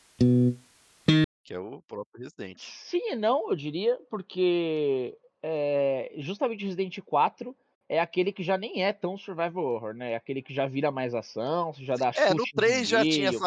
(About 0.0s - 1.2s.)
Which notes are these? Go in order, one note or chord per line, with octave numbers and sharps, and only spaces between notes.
B2
D#3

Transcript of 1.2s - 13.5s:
Que é o próprio Resident. Sim e não, eu diria, porque é, justamente Resident 4 é aquele que já nem é tão survival horror, né? É aquele que já vira mais ação, já dá É, no 3 já tinha essa